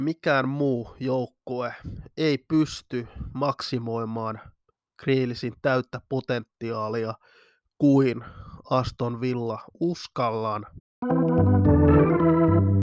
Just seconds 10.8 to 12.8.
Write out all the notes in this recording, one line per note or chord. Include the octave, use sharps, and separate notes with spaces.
B3
E3 C4
B3
G2
B3
E2 D3 D4
E3 A4
G4
F4
E3 E4
G2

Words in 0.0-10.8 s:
mikään muu joukkue ei pysty maksimoimaan Kriilisin täyttä potentiaalia kuin Aston Villa uskallaan